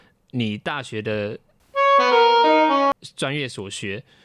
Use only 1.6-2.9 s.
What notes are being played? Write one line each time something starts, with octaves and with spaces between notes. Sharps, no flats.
C#5
B3
A#4
D#4
C#4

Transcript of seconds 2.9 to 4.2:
专业所学